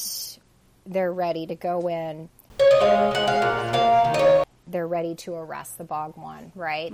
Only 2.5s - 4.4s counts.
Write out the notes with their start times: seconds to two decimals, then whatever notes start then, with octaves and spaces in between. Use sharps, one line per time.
2.60 C#5
2.71 D#5
2.80 G#3 F5
3.11 G#3 F#5
3.28 F5
3.42 A#2
3.73 A#3 F5
4.05 D#3
4.14 D#5
4.19 C#5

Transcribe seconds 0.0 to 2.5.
they're ready to go in.